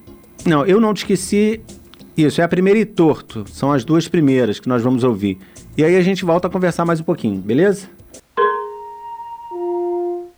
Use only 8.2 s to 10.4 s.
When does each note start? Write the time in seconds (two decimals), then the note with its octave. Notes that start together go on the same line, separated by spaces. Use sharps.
8.37 G#4 A#4 A#5 C6
9.52 F4